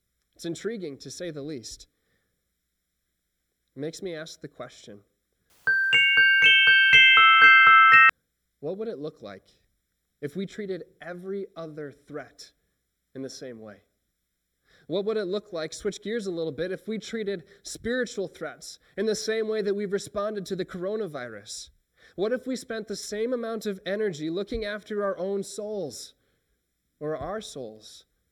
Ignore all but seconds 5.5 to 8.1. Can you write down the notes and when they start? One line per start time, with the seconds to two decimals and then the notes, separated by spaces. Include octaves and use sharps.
5.67 G6
5.93 C#7 F7
6.17 G6
6.42 C#7 E7 G7
6.67 G6
6.93 C7 E7 G7
7.17 E6
7.42 G6 C7 E7
7.67 E6
7.92 A#6 E7